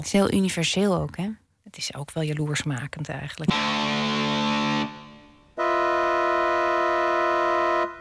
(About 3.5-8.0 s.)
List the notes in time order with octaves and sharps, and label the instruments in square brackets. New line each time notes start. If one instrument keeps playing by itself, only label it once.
[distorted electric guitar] D2 D3
[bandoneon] F4 B4 D#5 E5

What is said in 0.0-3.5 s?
Het is heel universeel ook, hè? Het is ook wel jaloersmakend eigenlijk.